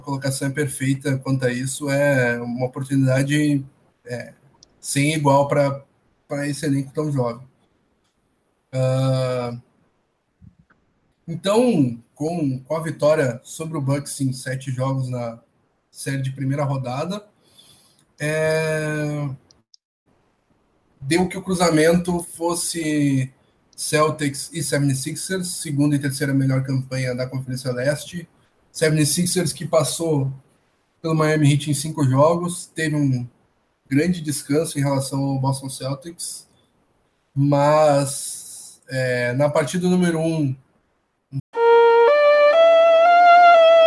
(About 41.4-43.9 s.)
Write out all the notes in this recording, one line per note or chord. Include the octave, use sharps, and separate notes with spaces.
A#4
D5
E5
F5
E5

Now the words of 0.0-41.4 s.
colocação é perfeita quanto a isso, é uma oportunidade é, sem igual para esse elenco tão jovem. Uh, então, com, com a vitória sobre o Bucks em sete jogos na série de primeira rodada, é, deu que o cruzamento fosse Celtics e 76ers, segunda e terceira melhor campanha da Conferência Leste. 76ers que passou pelo Miami Heat em cinco jogos, teve um grande descanso em relação ao Boston Celtics, mas é, na partida número um, um